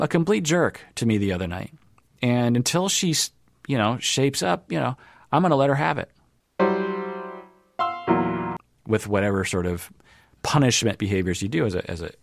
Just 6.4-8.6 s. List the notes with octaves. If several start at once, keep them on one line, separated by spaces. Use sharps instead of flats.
F#3 G3 E4 C5
F5 C6 E6
E2 A#2 F#3 E4 F4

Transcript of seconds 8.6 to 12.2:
with whatever sort of punishment behaviors you do as a, as a,